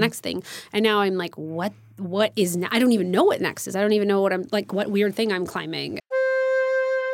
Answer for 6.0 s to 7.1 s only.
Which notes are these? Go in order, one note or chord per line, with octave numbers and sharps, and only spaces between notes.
C5